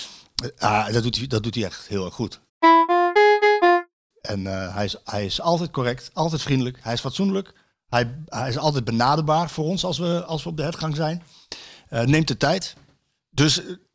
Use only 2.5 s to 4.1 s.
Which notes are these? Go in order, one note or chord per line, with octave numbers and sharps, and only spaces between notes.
E4
F4
G#4
G#4
F4